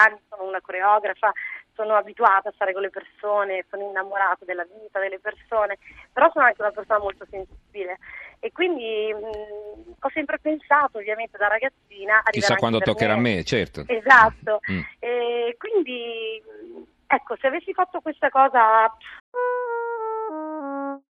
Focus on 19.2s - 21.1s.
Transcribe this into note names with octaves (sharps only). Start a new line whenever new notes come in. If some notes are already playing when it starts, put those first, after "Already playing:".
B4
A#4
A4
D#4
C#4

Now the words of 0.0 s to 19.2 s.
anni, sono una coreografa, sono abituata a stare con le persone, sono innamorata della vita, delle persone, però sono anche una persona molto sensibile e quindi mh, ho sempre pensato ovviamente da ragazzina chissà quando toccherà me. a me certo esatto mm. e quindi ecco se avessi fatto questa cosa a